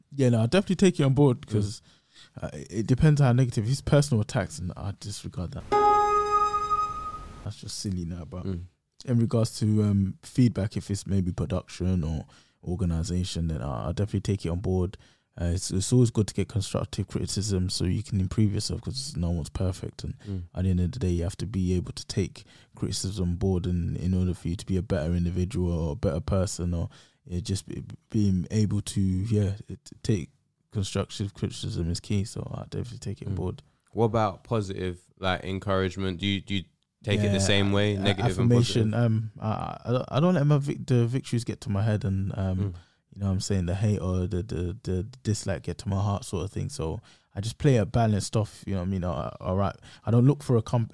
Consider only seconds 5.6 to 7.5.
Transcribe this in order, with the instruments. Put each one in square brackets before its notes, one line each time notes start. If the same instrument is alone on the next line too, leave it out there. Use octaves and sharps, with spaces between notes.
[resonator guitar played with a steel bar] G#4 [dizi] D#6